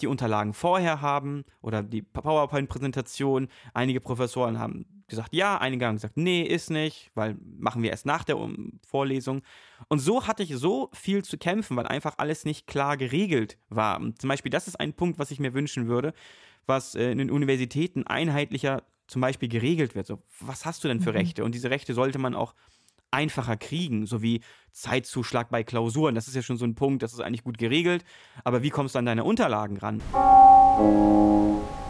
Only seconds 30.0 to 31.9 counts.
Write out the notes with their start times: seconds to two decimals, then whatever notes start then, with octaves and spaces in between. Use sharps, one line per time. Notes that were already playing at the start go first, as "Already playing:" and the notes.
30.13 C4 C#4 G4
30.78 G#2 C#5 E5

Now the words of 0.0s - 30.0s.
die Unterlagen vorher haben oder die PowerPoint-Präsentation. Einige Professoren haben gesagt, ja, einige haben gesagt, nee, ist nicht, weil machen wir erst nach der Vorlesung. Und so hatte ich so viel zu kämpfen, weil einfach alles nicht klar geregelt war. Und zum Beispiel, das ist ein Punkt, was ich mir wünschen würde, was äh, in den Universitäten einheitlicher zum Beispiel geregelt wird. So, was hast du denn für mhm. Rechte? Und diese Rechte sollte man auch einfacher kriegen, sowie Zeitzuschlag bei Klausuren. Das ist ja schon so ein Punkt, das ist eigentlich gut geregelt. Aber wie kommst du an deine Unterlagen ran?